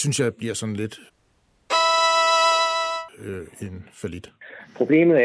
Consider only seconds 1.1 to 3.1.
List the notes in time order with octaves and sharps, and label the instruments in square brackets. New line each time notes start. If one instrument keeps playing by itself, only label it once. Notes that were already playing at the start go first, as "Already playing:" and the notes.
[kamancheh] E5 B5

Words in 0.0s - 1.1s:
synes jeg bliver sådan lidt